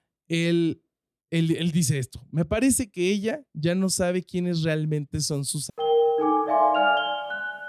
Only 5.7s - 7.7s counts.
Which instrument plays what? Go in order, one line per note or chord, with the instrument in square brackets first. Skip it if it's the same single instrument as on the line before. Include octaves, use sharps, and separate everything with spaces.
[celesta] A#4 G5 G7
D#4 A4 G#5 D6
D5 E5 F5 G#5 C6
D5 G#5 F6 F7
G7
F#6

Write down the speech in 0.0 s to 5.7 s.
él él, él dice esto, me parece que ella ya no sabe quiénes realmente son sus